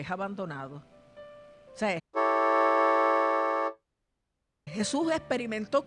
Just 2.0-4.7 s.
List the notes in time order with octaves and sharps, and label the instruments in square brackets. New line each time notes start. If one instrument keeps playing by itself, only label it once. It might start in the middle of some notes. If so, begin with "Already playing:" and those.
[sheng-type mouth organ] E4 G4 A4 C#5